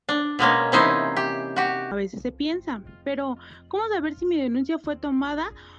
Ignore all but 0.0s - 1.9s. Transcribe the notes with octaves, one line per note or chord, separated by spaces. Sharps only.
D4
B2 G#3 A#3 C#4
C3 E3 C#4 D#4 E4 C5
G4
F#4 G4